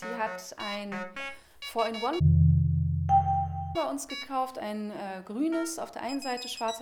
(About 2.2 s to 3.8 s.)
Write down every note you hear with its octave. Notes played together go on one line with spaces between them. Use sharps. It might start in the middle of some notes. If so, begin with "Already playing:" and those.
Already playing: F2 C3 D#3
G5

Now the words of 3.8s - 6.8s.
bei uns gekauft, ein äh, grünes auf der einen Seite, schwarz